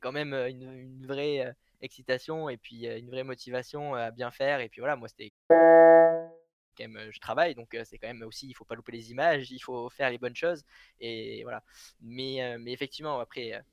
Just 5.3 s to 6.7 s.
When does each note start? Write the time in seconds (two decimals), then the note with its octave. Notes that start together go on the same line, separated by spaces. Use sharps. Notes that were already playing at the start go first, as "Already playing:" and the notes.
5.50 E3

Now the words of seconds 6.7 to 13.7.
quand même, je travaille, donc c'est quand même aussi, il faut pas louper les images, il faut faire les bonnes choses. Et voilà. Mais, mais effectivement, après,